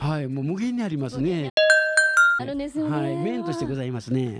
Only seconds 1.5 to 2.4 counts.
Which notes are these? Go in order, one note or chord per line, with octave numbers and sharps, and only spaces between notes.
D#5
G6
G6
F6